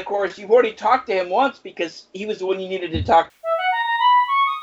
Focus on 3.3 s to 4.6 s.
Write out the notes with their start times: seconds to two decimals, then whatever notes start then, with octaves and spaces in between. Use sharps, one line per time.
3.43 E5
3.58 F#5
3.72 A#5
3.86 A#5
4.00 B5
4.28 C#6
4.46 D#6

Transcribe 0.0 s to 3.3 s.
course, you've already talked to him once because he was the one you needed to talk